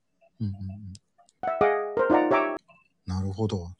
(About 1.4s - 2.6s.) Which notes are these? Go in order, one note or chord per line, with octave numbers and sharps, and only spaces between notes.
E5 F#5
G#4 D#5 F5 F#5 D6 D#6
A#4 C5
D#4 F4 D5 F#5 A#5
G4 C#5 E5 A#5 D6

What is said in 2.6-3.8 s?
なるほど。